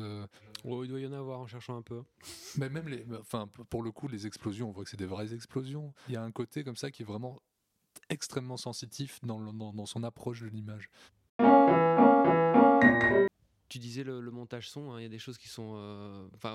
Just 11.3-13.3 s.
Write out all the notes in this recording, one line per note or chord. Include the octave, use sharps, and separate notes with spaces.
A#3 C#4
E3
A#3 C#4
E3
A#3 C#4
A#2 A#6
A#6
G3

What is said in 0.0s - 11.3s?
euh, Oh, il doit y en avoir en cherchant un peu mais même les, enfin pour le coup, les explosions, on voit que c'est des vraies explosions. Il y a un côté comme ça qui est vraiment extrêmement sensitif dans, le- dans, dans son approche de l'image.